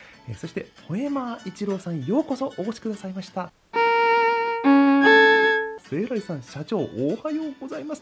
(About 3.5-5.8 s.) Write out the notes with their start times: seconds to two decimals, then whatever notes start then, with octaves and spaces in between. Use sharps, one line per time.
3.75 A#4
4.64 C#4
5.02 A4 G#6